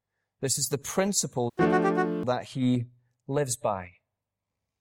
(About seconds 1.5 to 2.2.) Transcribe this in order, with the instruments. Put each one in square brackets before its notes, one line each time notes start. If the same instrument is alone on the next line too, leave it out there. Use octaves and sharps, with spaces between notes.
[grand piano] F3 A3 D4 [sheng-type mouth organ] F#4
[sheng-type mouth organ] F#4
G4
F#4